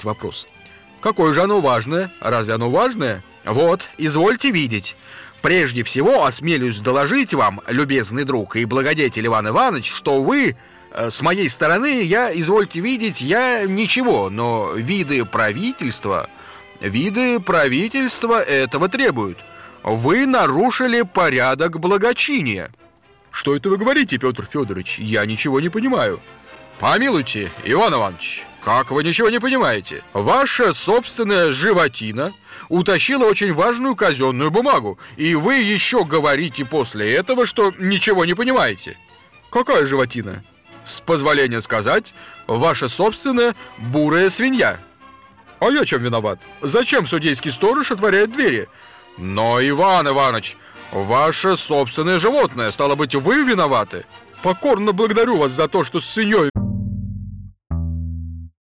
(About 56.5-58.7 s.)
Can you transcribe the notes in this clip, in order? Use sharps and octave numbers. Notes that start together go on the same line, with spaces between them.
F#1 A2 G3 A#3
E2